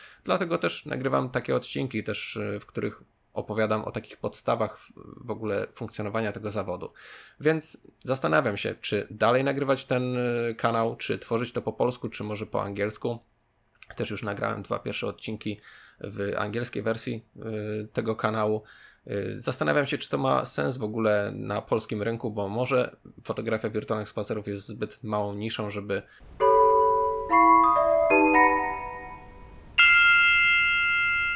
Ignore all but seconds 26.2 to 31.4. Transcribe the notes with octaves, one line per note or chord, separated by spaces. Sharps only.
G4 A4 C#5 B5
E4 F5 B5 C#6 C7
D#6
D5 E5
D#4 G4 B4 A5 D#7
F#5 A#5 B5 A#6 C#7
F6 C7 E7 F7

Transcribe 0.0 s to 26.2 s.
Dlatego też nagrywam takie odcinki też, e, w których opowiadam o takich podstawach w ogóle funkcjonowania tego zawodu. Więc zastanawiam się, czy dalej nagrywać ten kanał, czy tworzyć to po polsku, czy może po angielsku. Też już nagrałem dwa pierwsze odcinki w angielskiej wersji y, tego kanału. Y, zastanawiam się, czy to ma sens w ogóle na polskim rynku, bo może fotografia wirtualnych spacerów jest zbyt małą niszą, żeby